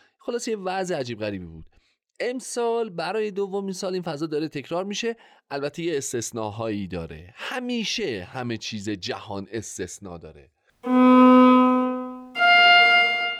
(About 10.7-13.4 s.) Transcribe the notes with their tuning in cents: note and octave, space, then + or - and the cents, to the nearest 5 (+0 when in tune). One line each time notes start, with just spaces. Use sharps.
B3 +45
F5 +15